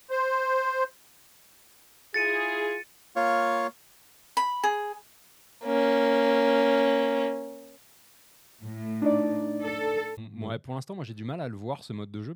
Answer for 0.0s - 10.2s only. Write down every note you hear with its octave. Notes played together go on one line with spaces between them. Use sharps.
C5
E4 F4 G#4 A6 C#7 D#7
A#3 F4 C#5 F5 C#6
B5
G#4
A#3 C#4
A2
D4 D#4 D5
A4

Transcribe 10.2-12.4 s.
Mm, ouais, pour l'instant, moi j'ai du mal à le voir ce mode de jeu